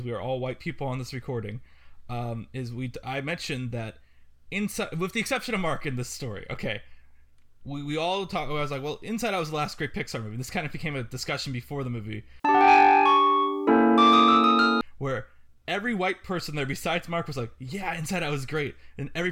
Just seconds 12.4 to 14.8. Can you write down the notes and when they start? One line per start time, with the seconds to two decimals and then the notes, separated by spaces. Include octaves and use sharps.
12.44 D4 G4 A5
12.54 F#5
12.61 G5
12.68 G#5
12.75 A5
13.06 C#6
13.67 A#3 C#4 E4 A4
13.98 D6
14.13 D#6
14.28 E6
14.44 D#6
14.59 F6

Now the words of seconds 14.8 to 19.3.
where every white person there besides Mark was like, yeah, Inside Out was great, and every